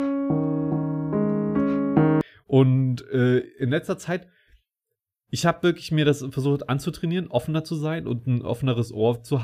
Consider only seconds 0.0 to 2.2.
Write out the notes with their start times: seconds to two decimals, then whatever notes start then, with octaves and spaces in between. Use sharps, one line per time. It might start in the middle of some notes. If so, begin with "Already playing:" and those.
Already playing: C#4
0.30 D#3
0.72 D#3
1.13 G#3
1.55 C#4
1.97 D#3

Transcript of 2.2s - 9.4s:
Und äh, in letzter Zeit, ich habe wirklich mir das versucht anzutrainieren, offener zu sein und ein offeneres Ohr zu